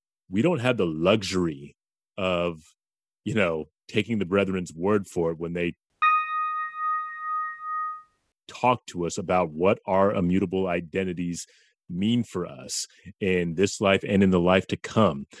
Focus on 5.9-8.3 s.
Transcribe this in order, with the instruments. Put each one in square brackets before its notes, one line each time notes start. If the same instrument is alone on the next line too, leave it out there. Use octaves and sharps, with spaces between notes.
[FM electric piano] D#6 A#6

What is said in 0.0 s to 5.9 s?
we don't have the luxury of, you know, taking the brethren's word for it when they